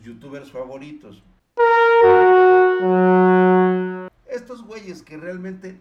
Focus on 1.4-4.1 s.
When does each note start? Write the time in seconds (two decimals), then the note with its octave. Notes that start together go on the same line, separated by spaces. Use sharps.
1.59 A#4
2.03 F#4
2.82 F#3